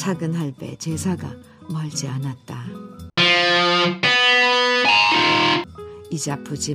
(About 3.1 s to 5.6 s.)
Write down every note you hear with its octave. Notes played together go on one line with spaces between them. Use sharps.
F3
B3
G#5 A#5
D#4 F4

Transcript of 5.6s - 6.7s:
이자쁘지